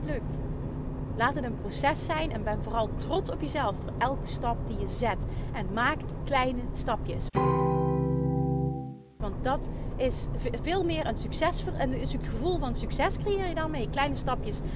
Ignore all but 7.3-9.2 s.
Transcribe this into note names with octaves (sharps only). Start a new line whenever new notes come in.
C#2 C3 E3 G4 B4 C6